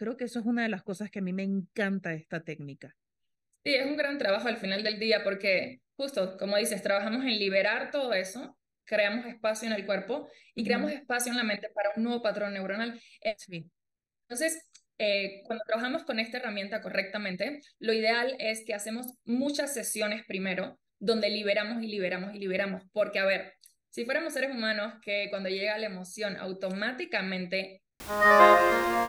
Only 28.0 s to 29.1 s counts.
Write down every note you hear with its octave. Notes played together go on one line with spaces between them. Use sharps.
G#3
G#3 D#5
D5
F4 C5
F4
A#3
A#3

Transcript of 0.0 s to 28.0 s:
Creo que eso es una de las cosas que a mí me encanta de esta técnica. Sí, es un gran trabajo al final del día porque justo, como dices, trabajamos en liberar todo eso, creamos espacio en el cuerpo y creamos espacio en la mente para un nuevo patrón neuronal. Sí. Entonces, eh, cuando trabajamos con esta herramienta correctamente, lo ideal es que hacemos muchas sesiones primero, donde liberamos y liberamos y liberamos, porque a ver, si fuéramos seres humanos que cuando llega la emoción automáticamente